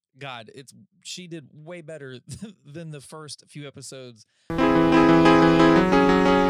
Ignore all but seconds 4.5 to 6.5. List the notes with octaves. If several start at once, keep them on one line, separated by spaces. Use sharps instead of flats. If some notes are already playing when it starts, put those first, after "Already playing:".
Already playing: E3
C4 E4 G#4
E3
C4 E4 G#4
E3
C4 E4 G#4
E3
C4 E4 G#4
F#3
C#4 G#4
F#3
C#4 G#4